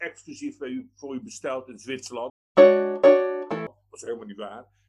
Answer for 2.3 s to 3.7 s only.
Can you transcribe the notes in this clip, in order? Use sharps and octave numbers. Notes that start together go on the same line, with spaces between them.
G#3 D4 F#4 C#5
D4 F#4 C#5
E3 A3 E4 A4